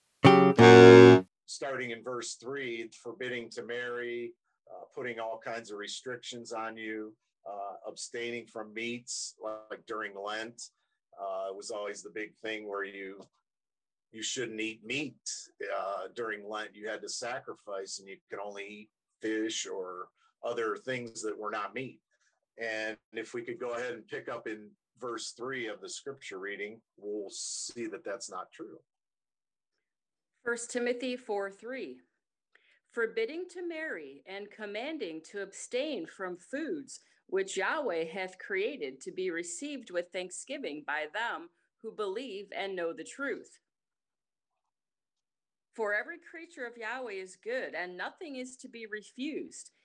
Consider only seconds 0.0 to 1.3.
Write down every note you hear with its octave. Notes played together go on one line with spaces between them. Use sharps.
C#3 F#3 G4
F#2 A#2